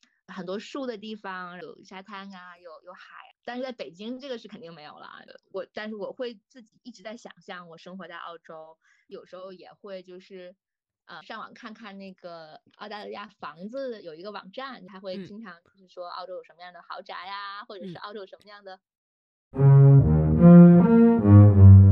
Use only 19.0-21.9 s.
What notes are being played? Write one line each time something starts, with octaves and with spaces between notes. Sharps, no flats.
C#3
D#2
F3
A#3
G#2
G2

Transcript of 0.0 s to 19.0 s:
很多树的地方，有沙滩啊，有有海，但是在北京这个是肯定没有了。我但是我会自己一直在想象我生活在澳洲，有时候也会就是，呃，上网看看那个澳大利亚房子有一个网站，他会经常就是说澳洲有什么样的豪宅呀，或者是澳洲有什么样的